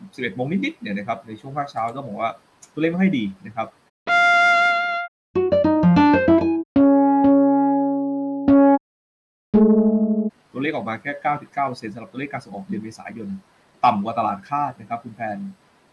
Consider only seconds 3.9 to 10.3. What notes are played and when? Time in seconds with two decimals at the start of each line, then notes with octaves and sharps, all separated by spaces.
4.09 F5
5.35 F#4
5.52 D5
5.64 D#4
5.83 F3
5.96 D4
6.13 C5
6.28 E4
6.41 G#5
6.76 C#4
7.24 C#4
8.48 C#4
9.54 G#3 A3 G#4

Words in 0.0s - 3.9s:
สิบเอ็ดโมงนิดๆเนี่ยนะครับในช่วงภาคเช้าก็บอกว่าตัวเลขไม่ค่อยดีนะครับ